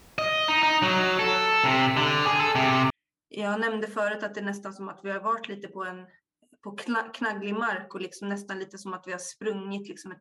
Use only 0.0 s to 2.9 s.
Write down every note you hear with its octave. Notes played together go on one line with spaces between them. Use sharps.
D#5
D#4
D#4
F#3
A4
C3
D3
G#4
A4
C3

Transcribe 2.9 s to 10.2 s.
Jag nämnde förut att det är nästan som att vi har varit lite på en på kna- knagglig mark och liksom nästan lite som att vi har sprungit liksom ett